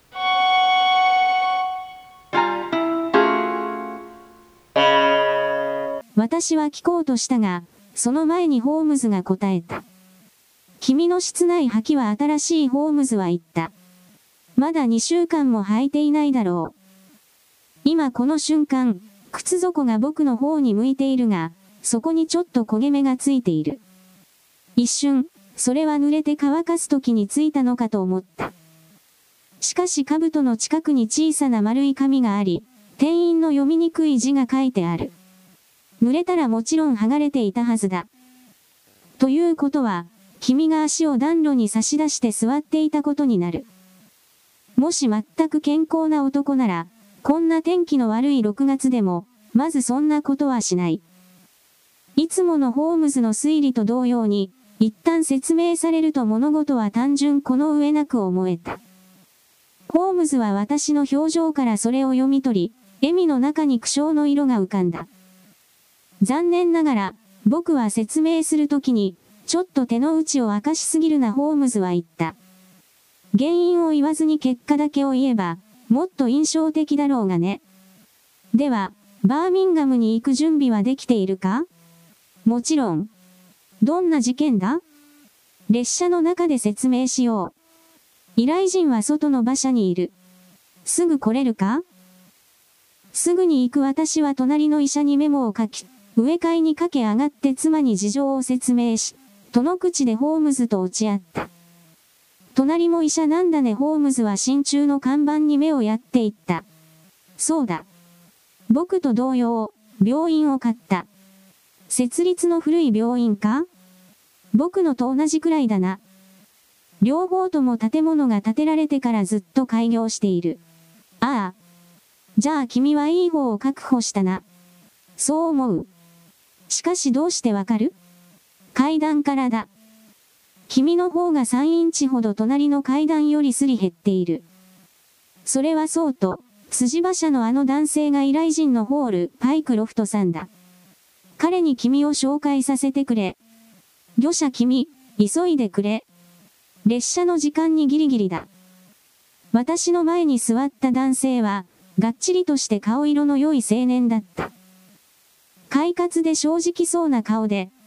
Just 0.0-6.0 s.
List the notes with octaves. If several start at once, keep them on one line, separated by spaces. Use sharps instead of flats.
F#5 C#6
G3 F4 G#5 A#5
E4
A3 C#4 F4 F#4 G#4
C#3 D#5 B5